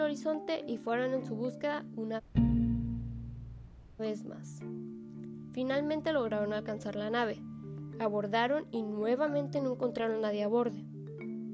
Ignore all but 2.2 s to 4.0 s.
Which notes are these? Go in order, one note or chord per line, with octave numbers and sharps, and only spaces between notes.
A#1 C#3 A#3